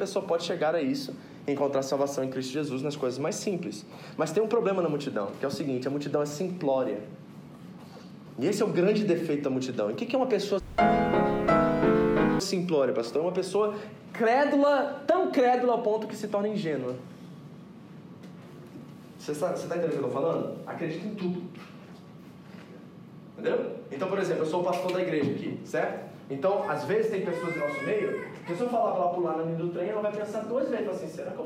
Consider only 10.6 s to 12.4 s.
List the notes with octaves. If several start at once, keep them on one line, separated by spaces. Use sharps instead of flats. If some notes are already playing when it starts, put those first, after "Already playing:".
A2 E3 G#3 B3 F5
C#3 F3 G#3
D#3 G#3 B3 E5
D3 F3 A3
D#3 G#3 B3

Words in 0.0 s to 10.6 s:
pessoa pode chegar a isso, encontrar salvação em Cristo Jesus nas coisas mais simples. Mas tem um problema na multidão, que é o seguinte: a multidão é simplória. E esse é o grande defeito da multidão. E o que é uma pessoa